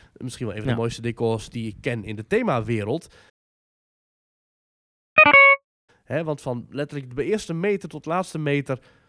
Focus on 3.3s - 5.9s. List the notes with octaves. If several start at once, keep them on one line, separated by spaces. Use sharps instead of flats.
D#5
D4
C#5